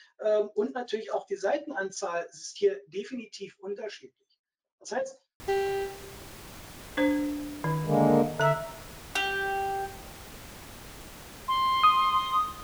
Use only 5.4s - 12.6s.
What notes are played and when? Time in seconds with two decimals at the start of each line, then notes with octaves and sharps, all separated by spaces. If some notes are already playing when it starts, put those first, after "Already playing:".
5.48 G4
6.97 D4 C5
7.64 D#3
7.85 D3 G#3 A#3
8.40 D3 E5 A#5
9.15 G4
11.48 C6
11.83 D#6